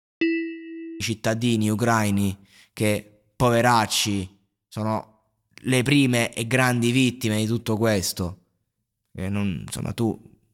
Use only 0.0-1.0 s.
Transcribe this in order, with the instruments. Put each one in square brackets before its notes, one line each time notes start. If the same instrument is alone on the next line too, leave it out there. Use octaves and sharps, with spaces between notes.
[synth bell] E4